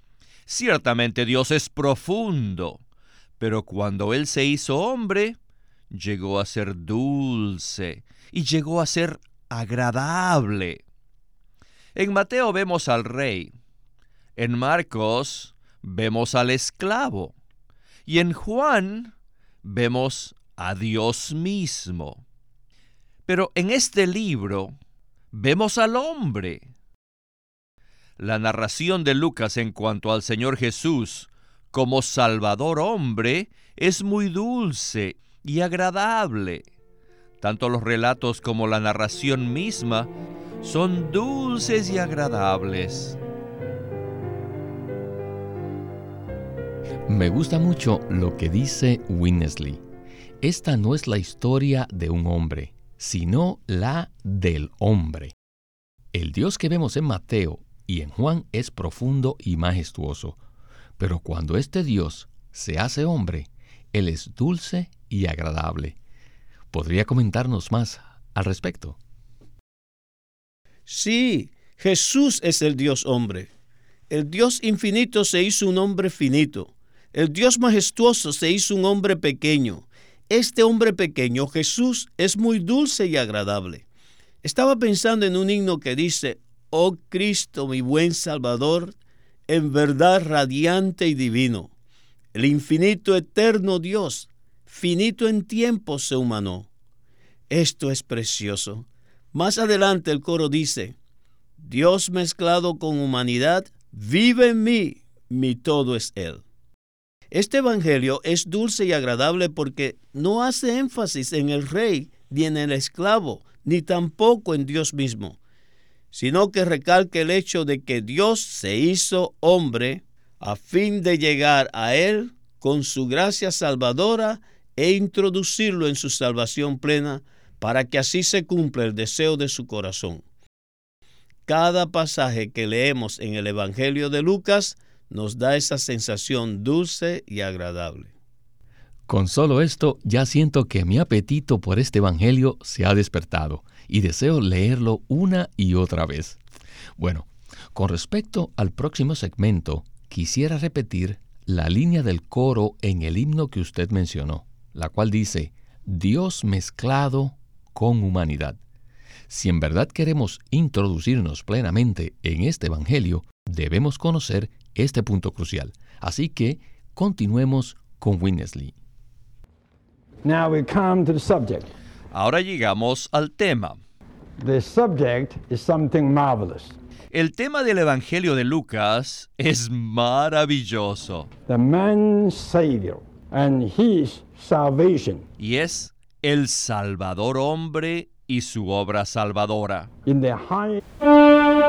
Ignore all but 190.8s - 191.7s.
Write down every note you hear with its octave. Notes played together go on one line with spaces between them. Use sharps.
D4